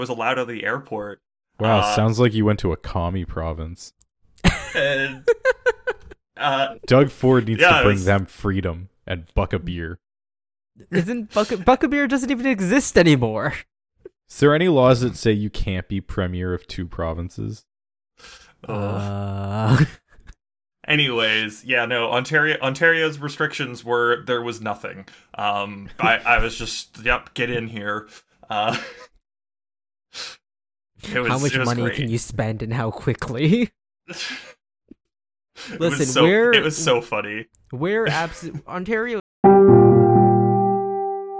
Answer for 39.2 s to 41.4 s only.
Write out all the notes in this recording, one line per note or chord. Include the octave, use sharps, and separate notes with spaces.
G3 G4
A#2
A#2
G3